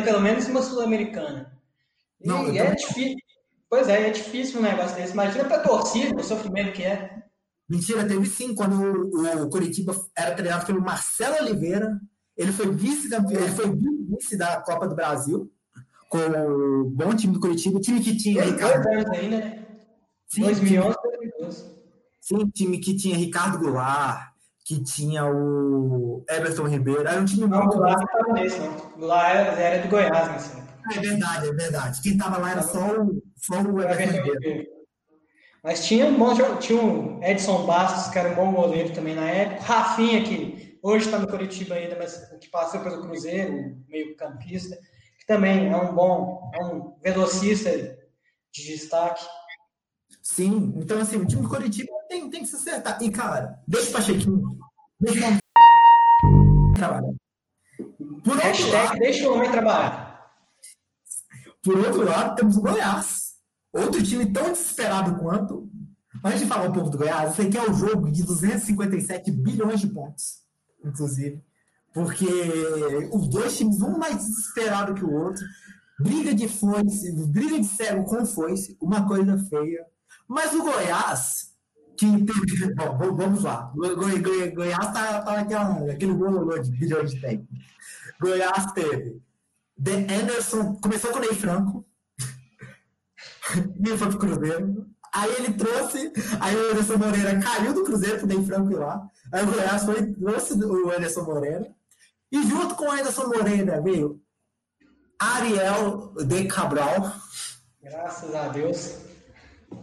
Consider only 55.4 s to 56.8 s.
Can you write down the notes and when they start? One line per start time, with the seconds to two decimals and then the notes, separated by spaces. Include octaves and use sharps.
55.56 A#5
56.23 G1